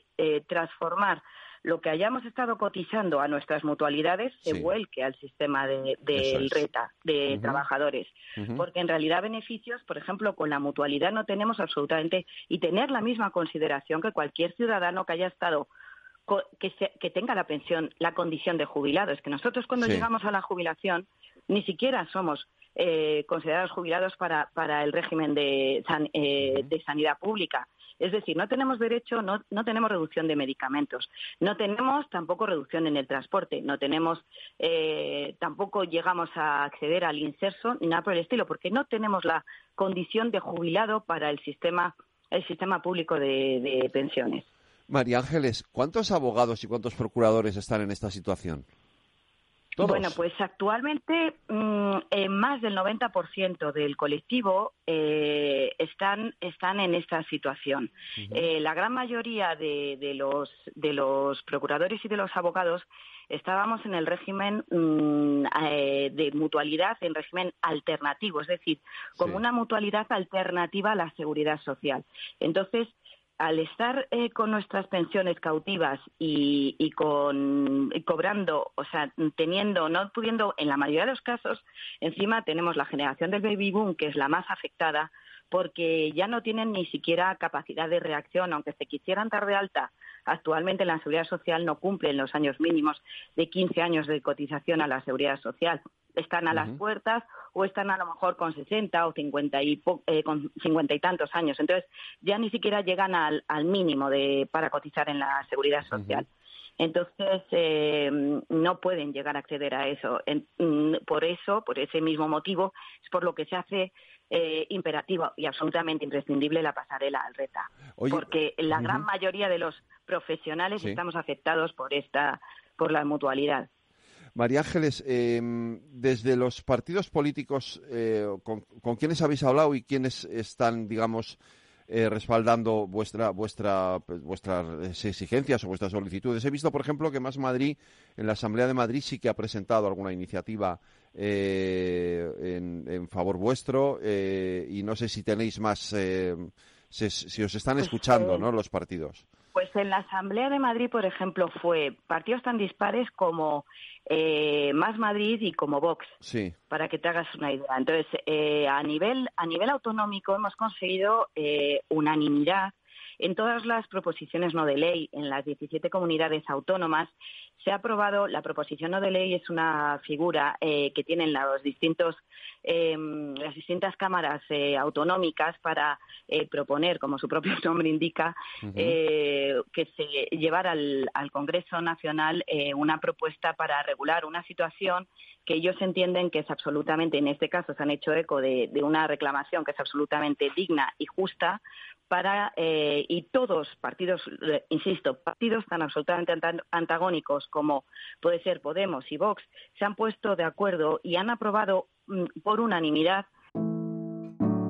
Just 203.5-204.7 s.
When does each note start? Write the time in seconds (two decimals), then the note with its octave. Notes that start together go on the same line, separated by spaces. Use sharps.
203.55 E3 A3 E4
204.40 A2 F#3 A3 D4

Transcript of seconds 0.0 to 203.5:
de transformar lo que hayamos estado cotizando a nuestras mutualidades se vuelque al sistema de, del es. RETA de trabajadores. Porque en realidad beneficios, por ejemplo, con la mutualidad no tenemos absolutamente y tener la misma consideración que cualquier ciudadano que haya estado que, se- que tenga la pensión, la condición de jubilado. Es que nosotros cuando Sí. llegamos a la jubilación ni siquiera somos eh, considerados jubilados para, para el régimen de, san- eh, de sanidad pública. Es decir, no tenemos derecho, no, no tenemos reducción de medicamentos, no tenemos tampoco reducción en el transporte, no tenemos, eh, tampoco llegamos a acceder al inserso ni nada por el estilo, porque no tenemos la condición de jubilado para el sistema, el sistema público de, de pensiones. María Ángeles, ¿cuántos abogados y cuántos procuradores están en esta situación? Todos. Bueno, pues actualmente mm, eh, más del 90% del colectivo eh, están, están en esta situación. Eh, la gran mayoría de, de los, de los procuradores y de los abogados estábamos en el régimen mm, eh, de mutualidad, en régimen alternativo, es decir, como una mutualidad alternativa a la seguridad social. Entonces, al estar eh, con nuestras pensiones cautivas y, con cobrando, o sea, teniendo, no pudiendo, en la mayoría de los casos, encima tenemos la generación del baby boom, que es la más afectada, porque ya no tienen ni siquiera capacidad de reacción, aunque se quisieran dar de alta. Actualmente la seguridad social no cumplen los años mínimos de 15 años de cotización a la seguridad social. Están a las puertas o están a lo mejor con 60 o 50 y, po- eh, con 50 y tantos años. Entonces ya ni siquiera llegan al, al mínimo de, para cotizar en la seguridad social. Entonces, eh, no pueden llegar a acceder a eso. En- mm, por eso, por ese mismo motivo, es por lo que se hace eh, imperativo y absolutamente imprescindible la pasarela al RETA. Oye, porque la gran mayoría de los profesionales Sí. estamos afectados por esta, por la mutualidad. María Ángeles, eh, desde los partidos políticos, eh, ¿con, con quiénes habéis hablado y quiénes están, digamos, eh, respaldando vuestra, vuestra, pues, vuestras exigencias o vuestras solicitudes? He visto, por ejemplo, que Más Madrid, en la Asamblea de Madrid, sí que ha presentado alguna iniciativa eh, en, favor vuestro eh, y no sé si tenéis más, eh, si, os están escuchando, eh, ¿no? Los partidos. Pues en la Asamblea de Madrid, por ejemplo, fue partidos tan dispares como eh, Más Madrid y como Vox, Sí. para que te hagas una idea. Entonces, eh, a nivel a nivel autonómico hemos conseguido eh, unanimidad en todas las proposiciones no de ley en las 17 comunidades autónomas se ha aprobado, la proposición no de ley es una figura eh, que tienen los distintos, eh, las distintas cámaras eh, autonómicas para eh, proponer, como su propio nombre indica, eh, que se llevara al, al Congreso Nacional eh, una propuesta para regular una situación que ellos entienden que es absolutamente, en este caso se han hecho eco de, una reclamación que es absolutamente digna y justa para eh, y todos partidos, eh, insisto, partidos tan absolutamente anta- antagónicos como puede ser Podemos y Vox se han puesto de acuerdo y han aprobado mm, por unanimidad